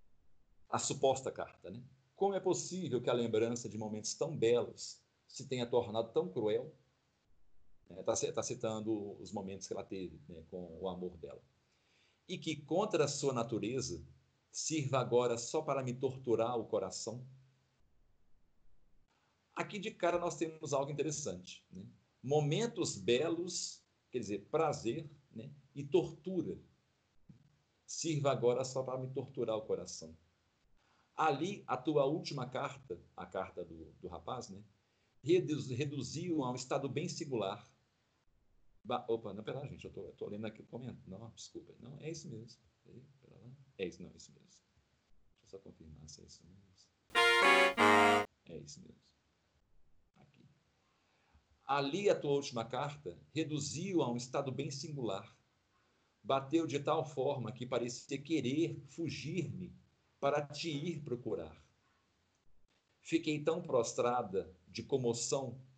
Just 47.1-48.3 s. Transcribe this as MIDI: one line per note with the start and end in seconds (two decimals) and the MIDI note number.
47.16 47.42 65
47.16 47.42 70
47.42 47.66 55
47.42 47.66 59
47.42 47.66 61
47.42 47.66 65
47.42 47.66 66
47.42 47.66 73
47.78 48.17 44
47.78 48.17 58